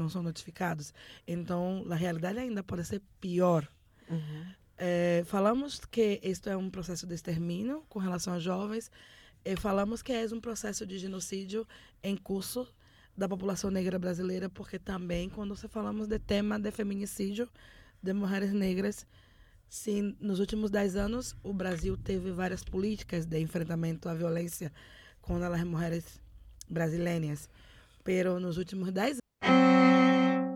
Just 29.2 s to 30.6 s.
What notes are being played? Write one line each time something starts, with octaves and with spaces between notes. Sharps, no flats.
F#3 C4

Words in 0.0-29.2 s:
não são notificados. Então, a realidade ainda pode ser pior. Uhum. É, falamos que isto é um processo de extermínio com relação a jovens, e falamos que é um processo de genocídio em curso da população negra brasileira, porque também, quando se falamos de tema de feminicídio de mulheres negras, sim, nos últimos dez anos, o Brasil teve várias políticas de enfrentamento à violência contra as mulheres brasileiras. Pero nos últimos dez